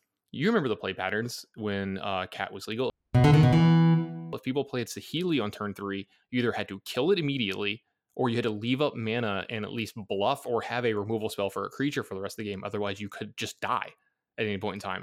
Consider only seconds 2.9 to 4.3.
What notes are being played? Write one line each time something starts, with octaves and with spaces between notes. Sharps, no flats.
B2
D3
D#3
B2
E3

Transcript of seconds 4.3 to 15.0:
If people played Saheeli on turn three, you either had to kill it immediately or you had to leave up mana and at least bluff or have a removal spell for a creature for the rest of the game. Otherwise, you could just die at any point in time.